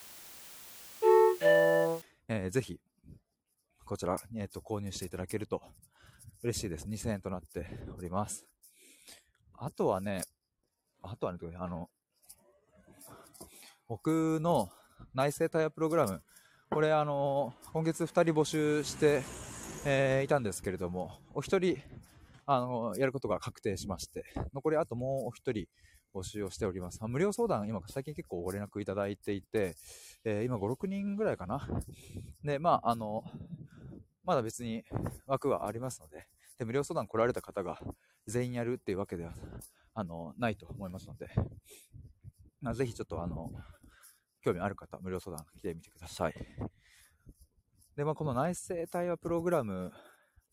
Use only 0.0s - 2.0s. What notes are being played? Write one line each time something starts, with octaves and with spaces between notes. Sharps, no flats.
F#4 A4
E3 D5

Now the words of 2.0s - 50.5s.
えー、ぜひ、こちら、えっ、と、購入していただけると嬉しいです。2000円となっております。あとはね、あとはね、あの、僕の内製タイヤプログラム、これあの、今月2人募集して、えー、いたんですけれども、お一人、あの、やることが確定しまして、残りあともうお一人募集をしております。無料相談、今最近結構ご連絡いただいていて、えー、今5、6人ぐらいかな。で、まあ、あの、まだ別に枠はありますので、で、無料相談来られた方が全員やるっていうわけでは、あの、ないと思いますので、まあ、ぜひちょっとあの、興味ある方、無料相談来てみてください。で、まあ、この内製対話プログラム